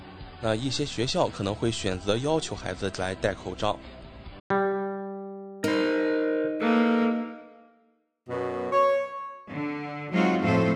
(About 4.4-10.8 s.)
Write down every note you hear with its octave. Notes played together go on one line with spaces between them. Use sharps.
G3
D#4 A#4 C5
A#3 A4 B4
F#2 B2
C#5
D3
F#3 G#3 C4 D#4 F4 F#4
F2 A2 A3 F4 A4 C5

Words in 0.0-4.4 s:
那一些学校可能会选择要求孩子来戴口罩。